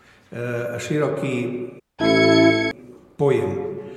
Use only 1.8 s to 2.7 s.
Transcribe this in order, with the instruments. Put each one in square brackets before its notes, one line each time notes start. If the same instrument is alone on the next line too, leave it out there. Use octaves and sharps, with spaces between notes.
[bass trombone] A1 [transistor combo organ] E4 [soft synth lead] A4 [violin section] G#6 C#7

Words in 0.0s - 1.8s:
široký